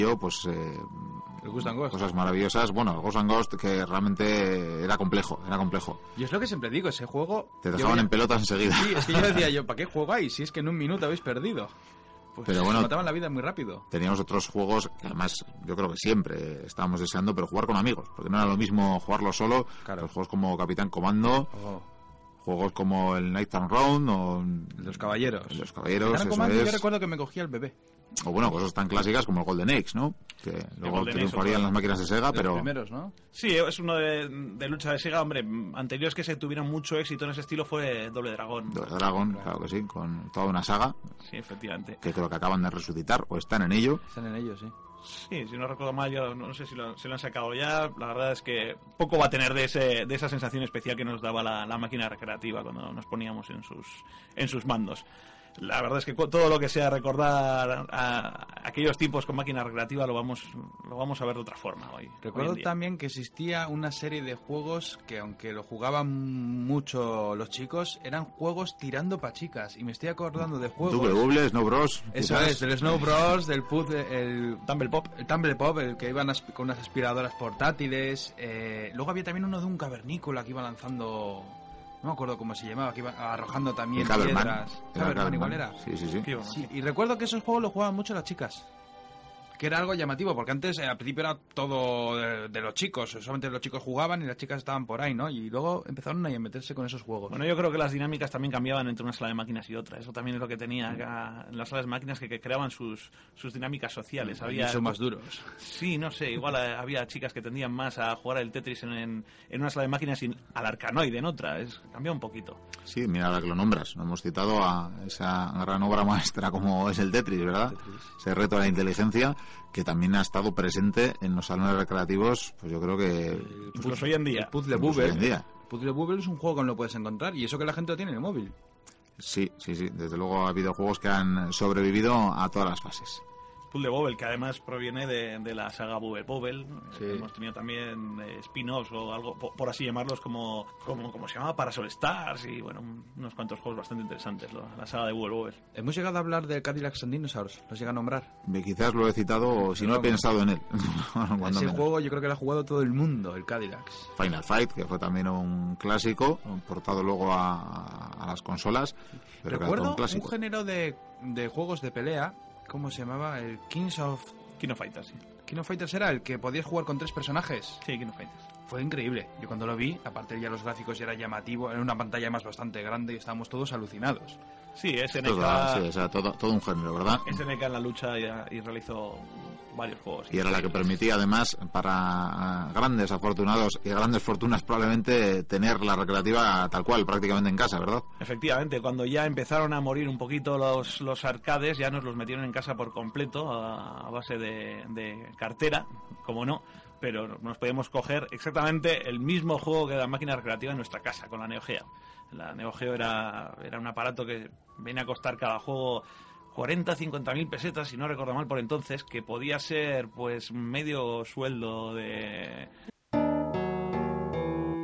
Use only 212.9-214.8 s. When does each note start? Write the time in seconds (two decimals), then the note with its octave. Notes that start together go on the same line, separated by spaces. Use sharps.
213.13 D#2 D4
213.54 F#3
213.93 D#2
214.33 E3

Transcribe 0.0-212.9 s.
yo, pues eh, El Ghost and Ghost. cosas maravillosas. Bueno, Ghost and Ghost que realmente era complejo, era complejo. Y es lo que siempre digo, ese juego... Te dejaban en pelotas enseguida. Sí, es que yo decía yo, ¿para qué jugáis? Si es que en un minuto habéis perdido. Pues Pero bueno- mataban la vida muy rápido. Teníamos otros juegos que además yo creo que siempre estábamos deseando, pero jugar con amigos, porque no era lo mismo jugarlo solo. Claro. Los juegos como Capitán Comando, Oh, juegos como el Night and Round o los caballeros. los caballeros, eso comando, es. yo recuerdo que me cogía el bebé. O bueno, cosas tan clásicas como el Golden Axe, ¿no? Que luego triunfarían las máquinas de Sega, de los pero primeros, ¿no? Sí, es uno de, de lucha de Sega, hombre, anteriores que se tuvieron mucho éxito en ese estilo fue Doble Dragón. Double Dragon, claro que sí, con toda una saga Sí, efectivamente. que creo que acaban de resucitar o están en ello. Están en ellos, sí. Sí, si no recuerdo mal, yo no sé si lo, si lo han sacado ya. La verdad es que poco va a tener de, ese, de esa sensación especial que nos daba la, la máquina recreativa cuando nos poníamos en sus, en sus mandos. La verdad es que todo lo que sea recordar a, aquellos tiempos con máquina recreativa lo vamos, lo vamos a ver de otra forma hoy. Recuerdo también que existía una serie de juegos que, aunque lo jugaban mucho los chicos, eran juegos tirando pa' chicas. Y me estoy acordando de juegos. Double Bubble, Snow Bros. Eso es, del Snow Bros, del puzzle, el Tumble Pop. el Tumble Pop, el que iban con unas aspiradoras portátiles. eh, luego había también uno de un cavernícola que iba lanzando. No me acuerdo cómo se llamaba, que iba arrojando también piedras. Era igual era. Sí, sí. Sí, y recuerdo que esos juegos los jugaban mucho las chicas. Que era algo llamativo, porque antes eh, al principio era todo de, de los chicos, solamente los chicos jugaban y las chicas estaban por ahí, ¿no? Y luego empezaron ahí a meterse con esos juegos. Bueno, yo creo que las dinámicas también cambiaban entre una sala de máquinas y otra. Eso también es lo que tenía acá en las salas de máquinas que, que creaban sus, sus dinámicas sociales. Había son más duros. Sí, no sé, igual eh, había chicas que tendían más a jugar al Tetris en, en, en una sala de máquinas y al Arcanoid en otra. Es, cambia un poquito. Sí, mira ahora que lo nombras. No hemos citado a esa gran obra maestra como es el Tetris, ¿verdad? Ese reto de la inteligencia que también ha estado presente en los salones recreativos, pues yo creo que Incluso hoy en día. El Puzzle Incluso hoy en Bubble. día. Puzzle Bubble es un juego que no lo puedes encontrar y eso que la gente lo tiene en el móvil. sí, sí, sí. Desde luego ha habido juegos que han sobrevivido a todas las fases. Puzzle Bobble, que además proviene de, de la saga Bubble Bobble. Sí. Hemos tenido también eh, spin-offs o algo, po- por, así llamarlos, como, como, como se llamaba, Parasol Stars y bueno, unos cuantos juegos bastante interesantes, lo- la saga de Bubble Bobble. Hemos llegado a hablar de Cadillacs and Dinosaurs, los llega a nombrar. Me- Quizás lo he citado o si no he pensado en él. Ese menos. juego yo creo que lo ha jugado todo el mundo, el Cadillacs. Final Fight, que fue también un clásico, portado luego a, a las consolas. Pero Recuerdo un un género de, de juegos de pelea, ¿cómo se llamaba? El Kings of... Kino Fighters, sí. King of Fighters era el que podías jugar con tres personajes. Sí, Kino Fighters. Fue increíble. Yo cuando lo vi, aparte ya los gráficos ya era llamativo, era una pantalla más bastante grande y estábamos todos alucinados. Sí, SNK, Todo, sí, o sea, todo, todo un género, ¿verdad? SNK en la lucha y, y realizó varios juegos. Y era la que permitía además para grandes afortunados y grandes fortunas probablemente tener la recreativa tal cual, prácticamente en casa, ¿verdad? Efectivamente, cuando ya empezaron a morir un poquito los, los arcades, ya nos los metieron en casa por completo a, a base de, de cartera, como no, pero nos podíamos coger exactamente el mismo juego que la máquina recreativa en nuestra casa, con la Neo Geo. La Neo Geo era, era un aparato que venía a costar cada juego 40, 50 mil pesetas, si no recuerdo mal por entonces, que podía ser pues medio sueldo de,